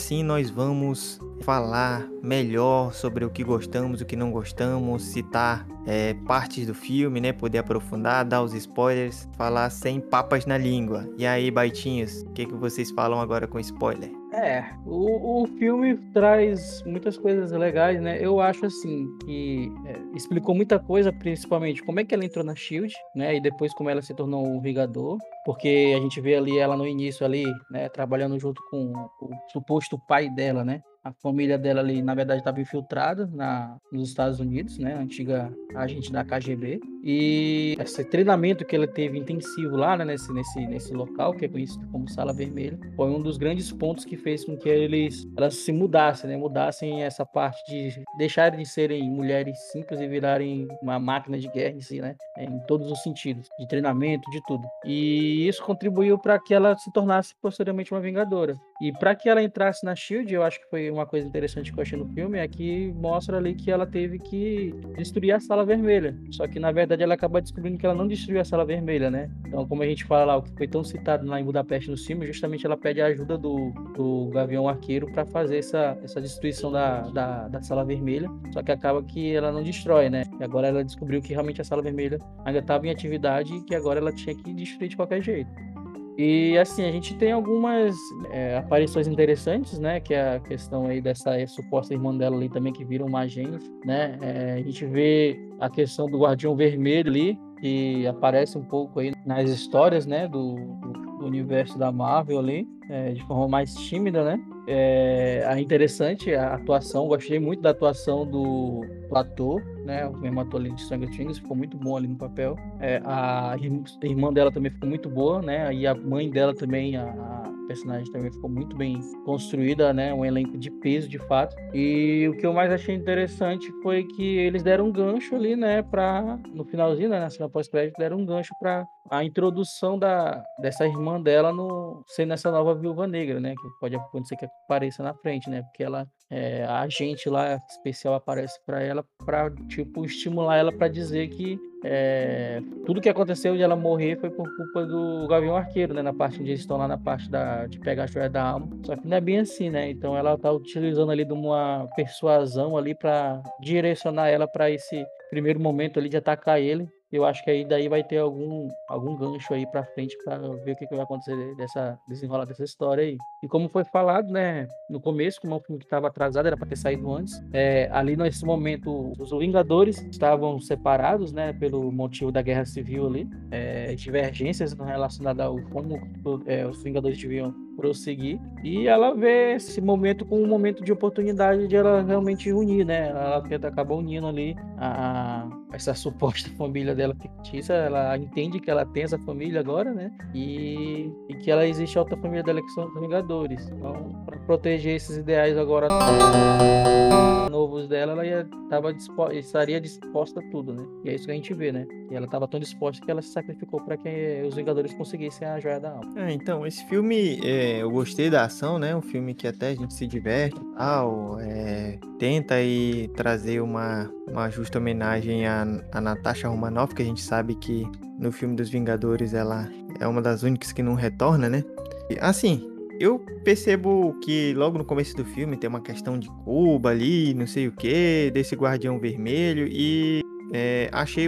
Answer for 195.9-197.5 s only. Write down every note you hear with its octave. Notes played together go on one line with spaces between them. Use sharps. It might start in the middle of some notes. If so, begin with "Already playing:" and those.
Already playing: G3
C4
B2
G4
B2
B2
B2
G3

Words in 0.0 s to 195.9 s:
sim nós vamos falar melhor sobre o que gostamos, o que não gostamos, citar é, partes do filme, né? Poder aprofundar, dar os spoilers, falar sem papas na língua. E aí, baitinhos, o que, que vocês falam agora com spoiler? É, o, o filme traz muitas coisas legais, né? Eu acho assim que é, explicou muita coisa, principalmente como é que ela entrou na Shield, né? E depois como ela se tornou um Vingador, porque a gente vê ali ela no início ali, né? Trabalhando junto com o suposto pai dela, né? A família dela ali, na verdade, estava infiltrada na, nos Estados Unidos, né? Antiga agente da KGB. E esse treinamento que ela teve intensivo lá, né? Nesse, nesse, nesse local, que é conhecido como Sala Vermelha, foi um dos grandes pontos que fez com que eles, elas se mudassem, né? Mudassem essa parte de deixarem de serem mulheres simples e virarem uma máquina de guerra em si, né? Em todos os sentidos, de treinamento, de tudo. E isso contribuiu para que ela se tornasse posteriormente uma vingadora. E para que ela entrasse na Shield, eu acho que foi uma coisa interessante que eu achei no filme é que mostra ali que ela teve que destruir a Sala Vermelha. Só que na verdade ela acaba descobrindo que ela não destruiu a Sala Vermelha, né? Então, como a gente fala lá, o que foi tão citado lá em Budapeste no filme, justamente ela pede a ajuda do, do Gavião Arqueiro para fazer essa, essa destruição da, da, da, Sala Vermelha. Só que acaba que ela não destrói, né? E agora ela descobriu que realmente a Sala Vermelha ainda estava em atividade e que agora ela tinha que destruir de qualquer jeito. E assim, a gente tem algumas é, aparições interessantes, né? Que é a questão aí dessa suposta irmã dela ali também, que vira uma agente, né? É, a gente vê a questão do Guardião Vermelho ali, que aparece um pouco aí nas histórias, né? Do, do universo da Marvel ali, é, de forma mais tímida, né? É, é interessante a atuação, gostei muito da atuação do, ator, né? O ali de Stranger Things, ficou muito bom ali no papel. É, a irmã dela também ficou muito boa, né? E a mãe dela também, a, personagem também ficou muito bem construída, né? Um elenco de peso, de fato. E o que eu mais achei interessante foi que eles deram um gancho ali, né? Pra, no finalzinho, né? Na cena pós-crédito, deram um gancho para a introdução da, dessa irmã dela no sendo essa nova viúva negra, né? Que pode acontecer que apareça na frente, né? Porque ela é, a agente lá especial aparece para ela para tipo estimular ela para dizer que é, tudo que aconteceu de ela morrer foi por culpa do Gavião Arqueiro, né? Na parte onde eles estão lá na parte da, de pegar a joia da alma. Só que não é bem assim, né? Então ela tá utilizando ali de uma persuasão ali para direcionar ela para esse primeiro momento ali de atacar ele eu acho que aí daí vai ter algum, algum gancho aí pra frente para ver o que, que vai acontecer dessa desenrolar dessa história aí. E como foi falado, né, no começo, como é um filme que estava atrasado, era para ter saído antes, é, ali nesse momento os Vingadores estavam separados, né, pelo motivo da Guerra Civil ali, é, divergências relacionadas ao como é, os Vingadores deviam prosseguir. E ela vê esse momento como um momento de oportunidade de ela realmente unir, né? Ela tenta acabar unindo ali a, essa suposta família dela fictícia. Ela entende que ela tem essa família agora, né? E, e que ela existe outra família dela que são os Vingadores. Então, para proteger esses ideais agora